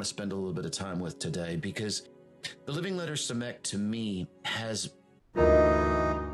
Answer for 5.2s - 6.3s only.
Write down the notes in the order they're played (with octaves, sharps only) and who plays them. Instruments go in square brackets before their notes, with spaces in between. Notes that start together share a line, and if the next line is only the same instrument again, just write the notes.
[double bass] D2 G2 [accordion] E3 D#4 [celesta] F4 A#4 D#5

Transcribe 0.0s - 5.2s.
to spend a little bit of time with today because the Living Letter Samek to me has